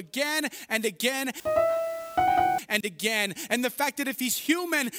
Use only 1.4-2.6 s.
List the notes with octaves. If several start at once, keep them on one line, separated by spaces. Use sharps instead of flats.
D#5
E5
F#5
G5
F#5